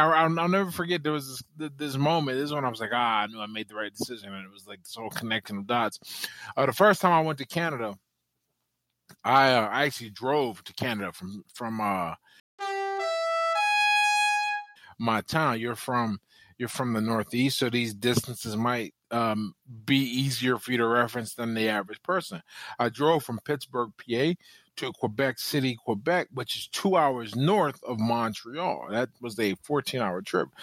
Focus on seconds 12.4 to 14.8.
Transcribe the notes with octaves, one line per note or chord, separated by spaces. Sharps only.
G4
E5
G#5